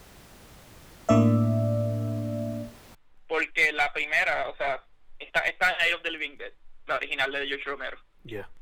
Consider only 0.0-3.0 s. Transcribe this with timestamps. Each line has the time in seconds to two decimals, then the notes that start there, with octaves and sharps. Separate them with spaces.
1.09 A2 A#3 D4 D5 E5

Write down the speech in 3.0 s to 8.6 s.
porque la primera, o sea, está, está en Night of the Living Dead, la original de George Romero Yeah.